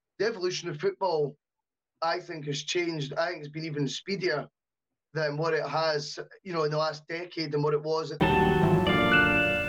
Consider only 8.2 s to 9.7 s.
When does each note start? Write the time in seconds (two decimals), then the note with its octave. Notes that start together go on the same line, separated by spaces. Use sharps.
8.21 D#1 A#1 D#3 F#3 G3 A5
8.61 G#2 E3 F3
8.87 F#2 A#2 D3 D5 F5
9.12 F#6 E7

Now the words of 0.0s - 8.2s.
the evolution of football, I think, has changed. I think it's been even speedier than what it has, you know, in the last decade than what it was at